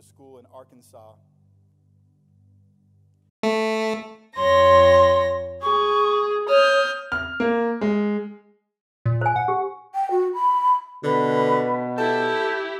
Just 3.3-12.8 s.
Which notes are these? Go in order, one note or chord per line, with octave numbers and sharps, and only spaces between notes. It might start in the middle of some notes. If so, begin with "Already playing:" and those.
A3
F2 C#5 C6 A#6
G#4 C#6
C#5 D#6 F6 G6
F6
A#3
G#3
A#2
C5 G#5
F#5
G4
G5
F#4
B5
B2 D3 B4
E4 G4 A4 G6